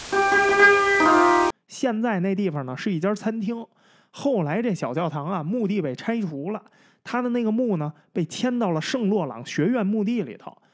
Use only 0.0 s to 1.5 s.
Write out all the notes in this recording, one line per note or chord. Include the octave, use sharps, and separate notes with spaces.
G4
G4
G4
G4
D#4
F4